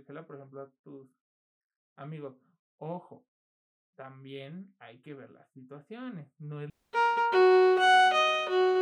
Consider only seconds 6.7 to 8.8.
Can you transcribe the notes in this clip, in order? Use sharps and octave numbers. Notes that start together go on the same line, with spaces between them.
A#4
F#4
F#5
D#5
F#4